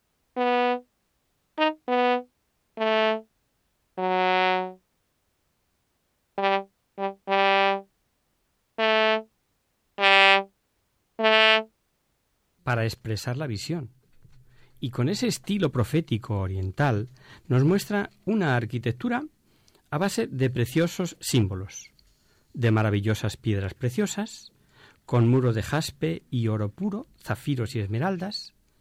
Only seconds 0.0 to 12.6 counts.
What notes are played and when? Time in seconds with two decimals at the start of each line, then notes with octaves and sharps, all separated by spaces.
0.37 B3
1.58 D#4
1.88 B3
2.78 A3
3.98 F#3
6.38 G3
6.98 G3
7.29 G3
8.79 A3
9.99 G3
11.20 A3